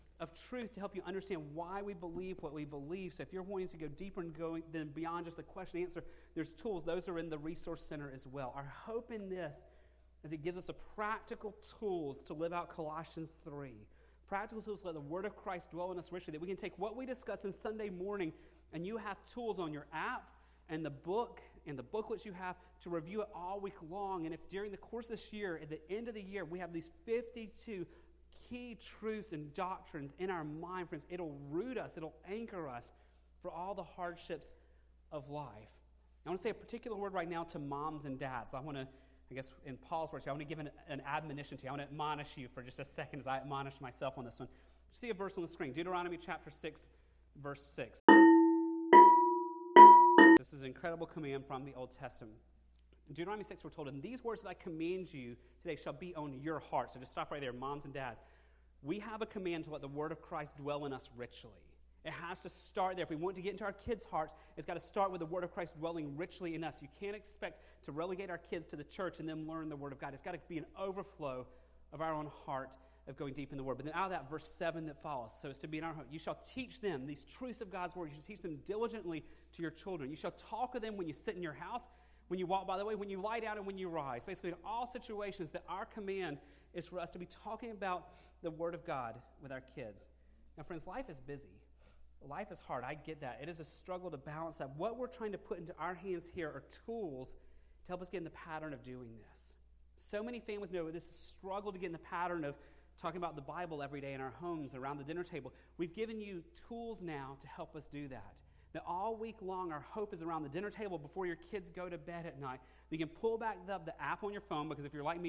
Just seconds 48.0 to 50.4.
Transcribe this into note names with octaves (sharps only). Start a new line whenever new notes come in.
E4
F4
F4
E4